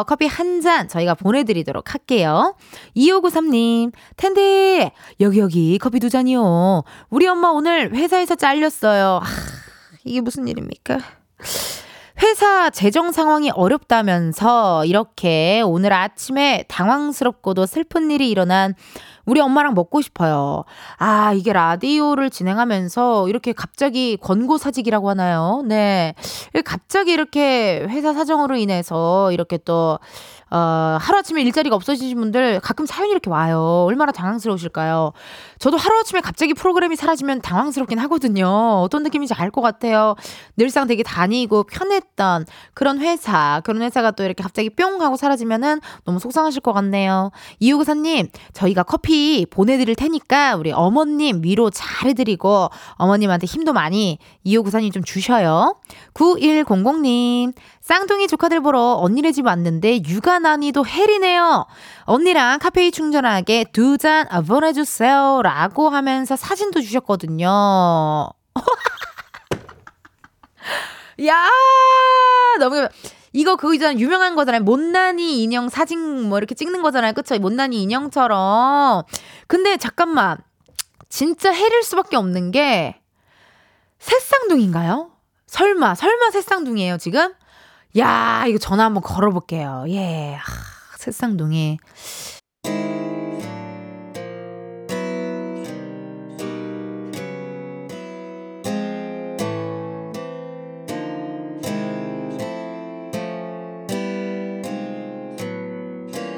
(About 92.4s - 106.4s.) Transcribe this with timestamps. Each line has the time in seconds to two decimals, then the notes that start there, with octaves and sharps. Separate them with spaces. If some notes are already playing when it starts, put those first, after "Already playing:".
92.64 D#3 G#3 C4 E4
93.40 A2 F#3 A#3 D4
94.14 A#2 F3 A#3
94.89 F#3 B3 E4
95.64 C3 D#3 G3
96.39 B2 G3 A#3 D#4 F#4
97.13 C#3 F#3 B3
97.89 F#3 B3 E4
98.64 F3 G#3 C4 F4
99.39 A2 E3 A3 C#4
100.14 E3 A3 C4
100.88 D3 F3 A#3 D#4
101.63 C3 D#3 G#3 C4 E4
102.39 F3 A3 C4 E4
103.13 F3 A3 C#4
103.89 G3 B3 E4
104.63 C3 D#3 G#3 C4 F4
105.38 A2 F#3 B3
106.13 E3 G3 A#3 C#4 F4